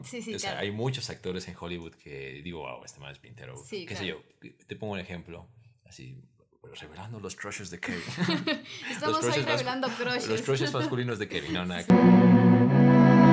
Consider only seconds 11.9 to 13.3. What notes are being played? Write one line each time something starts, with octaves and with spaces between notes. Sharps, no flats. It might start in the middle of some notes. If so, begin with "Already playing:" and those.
Already playing: A#2 F#3 B3
C#3 G3 B3 E4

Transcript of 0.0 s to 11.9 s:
Sí, sí, O sea, claro. hay muchos actores en Hollywood que digo, wow, este man es pintero. Sí, ¿Qué sé claro. yo? Te pongo un ejemplo, así, revelando los crushes de Kevin. Estamos crushes mas- revelando crushes. Los crushes masculinos de Kevin, no, nada Sí.